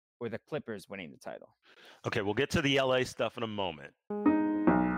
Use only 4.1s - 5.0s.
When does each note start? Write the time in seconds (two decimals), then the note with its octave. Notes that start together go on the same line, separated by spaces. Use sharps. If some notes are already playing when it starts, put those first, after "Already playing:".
Already playing: G#3
4.26 D#4
4.67 B1